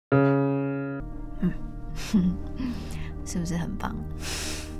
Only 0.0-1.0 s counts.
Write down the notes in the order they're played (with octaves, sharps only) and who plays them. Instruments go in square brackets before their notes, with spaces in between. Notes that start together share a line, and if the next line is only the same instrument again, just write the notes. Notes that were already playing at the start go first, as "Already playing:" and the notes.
[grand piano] C#3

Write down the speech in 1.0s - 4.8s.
嗯，是不是很棒？